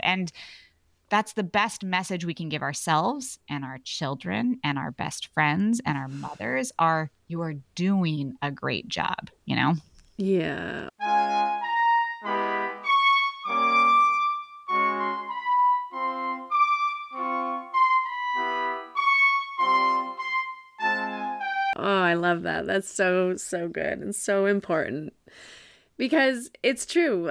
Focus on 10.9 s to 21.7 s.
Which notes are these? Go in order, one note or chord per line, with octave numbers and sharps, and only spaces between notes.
G#3 C#4 F4 G#5
A#5
G#3 B3 E4 G4 B5
C#6
G3 A#3 C#4 D6
G#3 C#4 F#4 C#6
C6
B5
C4 F4 C6
D6
C4 F4 C#6
C6
B5
B3 E4 G4
C#6
G3 C4 F4 C6
C6
G#3 C4 F4 A5
G#5
G5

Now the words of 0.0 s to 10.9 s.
And that's the best message we can give ourselves and our children and our best friends and our mothers are you are doing a great job, you know? Yeah.